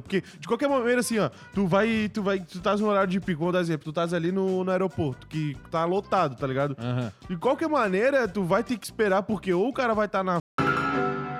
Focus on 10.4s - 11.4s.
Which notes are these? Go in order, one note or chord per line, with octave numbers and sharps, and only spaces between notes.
D2 C#3 E3 G3 E6
F6
E6
D3 G3 B3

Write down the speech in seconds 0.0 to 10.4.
Porque, de qualquer maneira, assim, ó, tu vai. Tu vai. Tu estás no horário de pico, vamos dar exemplo, tu estás ali no, no aeroporto, que tá lotado, tá ligado? Aham. De qualquer maneira, tu vai ter que esperar, porque ou o cara vai estar na